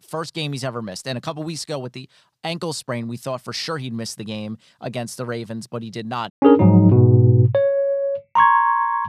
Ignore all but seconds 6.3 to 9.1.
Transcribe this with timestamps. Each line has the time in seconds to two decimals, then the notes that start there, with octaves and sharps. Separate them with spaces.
6.42 C#4 D4 G#4 A#4
6.59 G#2 F3 F#3 D#4
6.91 G#2 B2
7.55 C#5
8.35 A#5 C6 C#6 G#6